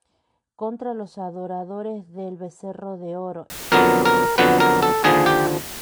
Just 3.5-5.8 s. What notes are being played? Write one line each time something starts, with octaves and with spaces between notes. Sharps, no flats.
F2 D3 F#3 B3 A#4
A#4
F2 D3 F#3 B3 B4
A#4
A4
D#2 D3 F3 G#4
G4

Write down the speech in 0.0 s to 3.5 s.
contra los adoradores del becerro de oro.